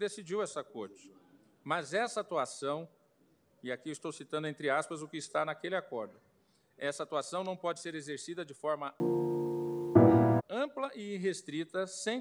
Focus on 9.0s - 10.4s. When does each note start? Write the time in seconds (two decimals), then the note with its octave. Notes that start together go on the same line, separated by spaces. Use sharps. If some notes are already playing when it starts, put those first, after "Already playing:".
Already playing: D3 F3 A#3
9.95 A#2 G3 B3 E4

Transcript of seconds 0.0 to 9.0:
decidiu essa corte. Mas essa atuação, e aqui estou citando entre aspas o que está naquele acordo, essa atuação não pode ser exercida de forma